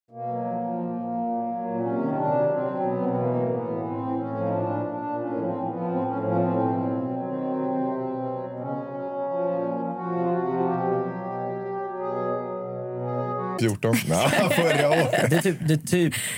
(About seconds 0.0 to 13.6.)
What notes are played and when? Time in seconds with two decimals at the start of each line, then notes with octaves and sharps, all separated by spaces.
0.11 B2 A#3
0.28 F#3
0.45 F3
0.62 F3
0.79 A#2
0.95 A#2
1.13 A#2
1.30 F#3
1.46 F#3
1.64 A#2
1.80 C3 C#4
1.98 D#3
2.14 C3 D4
2.31 F#3
2.48 F#3 C4
2.66 F#3
2.82 B2 B3
3.00 B2 C4
3.09 B3
3.16 E3 A#3
3.34 A2
3.50 A2 B3
3.67 E3
3.84 A2 C4
4.01 A2
4.18 A2 C#4
4.35 F3
4.45 D#4
4.52 A#2 D4
4.69 A#2
4.86 A#2 D4
5.03 A#2
5.20 A2 C#4
5.37 F3
5.42 C4
5.54 F3
5.65 B3
5.71 F3
5.88 A2 C4
6.05 A2 C#4
6.22 F3 C#4
6.31 B3
6.39 A2 C4
6.56 B2
6.73 F#3
6.90 B2
7.07 F#3
7.24 D#3 C4
7.41 F#3
7.58 C3
7.75 C3
7.91 B2
8.08 B2
8.26 F#3
8.43 B2
8.59 C#3 C#4
8.76 C#3
8.94 F#3
9.11 F#3
9.27 F3
9.45 A#2
9.61 F3
9.78 F3
9.95 F3 F#4
10.12 C3
10.18 F4
10.29 C3 F#4
10.46 F3
10.59 F#4
10.64 B2 G4
10.80 F#3
10.97 F#3
11.14 B2
11.32 F#3
11.49 F#3
11.65 F#3
11.82 F#3
11.99 B2 G#4
12.16 F#3
12.33 F#3
12.51 B2
12.67 F#3
12.85 B2
13.01 F#3 G#4
13.18 F#3
13.35 F#3 F#4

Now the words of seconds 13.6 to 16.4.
2014. Nej, förra året. det är typ, det är typ